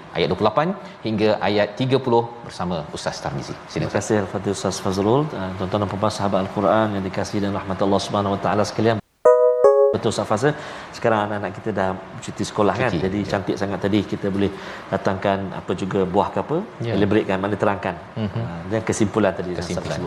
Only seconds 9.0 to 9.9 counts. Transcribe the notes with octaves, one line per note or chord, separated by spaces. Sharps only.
B4 D#5
G#4 C#5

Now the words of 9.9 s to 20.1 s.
betul Ustaz Fazrul sekarang anak-anak kita dah cuti sekolah kan? cuti, kan jadi ya. cantik sangat tadi kita boleh datangkan apa juga buah ke apa yeah. elaboratekan mana terangkan mm-hmm. uh, dan kesimpulan tadi kesimpulan.